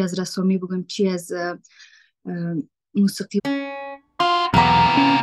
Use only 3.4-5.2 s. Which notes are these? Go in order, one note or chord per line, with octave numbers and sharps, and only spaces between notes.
C#4
F4 F#4 C6
B1 E2 C3 E3 A#3 B3 A#5
C#4